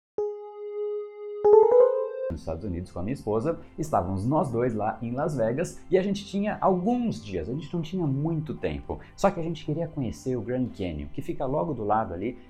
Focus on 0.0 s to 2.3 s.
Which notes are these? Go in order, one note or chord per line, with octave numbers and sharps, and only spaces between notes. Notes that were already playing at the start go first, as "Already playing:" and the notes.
G#4
G#4
A4
A#4
B4
C5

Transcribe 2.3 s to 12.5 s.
nos Estados Unidos, com a minha esposa. Estávamos nós dois lá em Las Vegas e a gente tinha alguns dias, a gente não tinha muito tempo. Só que a gente queria conhecer o Grand Canyon, que fica logo do lado ali